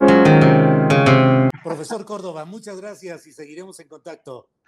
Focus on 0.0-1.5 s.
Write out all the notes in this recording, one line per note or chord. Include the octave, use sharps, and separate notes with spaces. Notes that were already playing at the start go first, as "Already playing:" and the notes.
Already playing: G#3 C#4 F4 C5
F#3
D#3
C3
C#3
C3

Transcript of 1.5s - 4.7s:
Profesor Córdoba, muchas gracias y seguiremos en contacto.